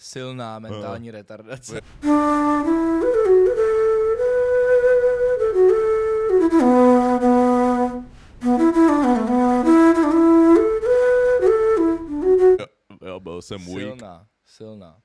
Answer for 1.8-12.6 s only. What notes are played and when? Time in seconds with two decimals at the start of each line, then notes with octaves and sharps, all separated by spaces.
2.04 D4
2.65 E4
3.02 B4
3.14 A4
3.26 F#4
3.46 B4
3.56 A4
4.17 B4
5.38 A4
5.54 F#4
5.70 A4
6.30 F#4
6.40 E4
6.50 E4
6.60 B3
7.21 B3
8.43 B3
8.59 E4
8.74 E4
8.89 D4
9.04 B3
9.16 A3
9.28 B3
9.65 E4
9.95 E4
10.03 D4
10.12 E4
10.56 A4
10.82 A4
10.86 B4
11.41 F#4
11.47 A4
11.77 E4
12.08 D4
12.22 F#4
12.38 F#4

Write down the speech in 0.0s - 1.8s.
Silná mentální retardace.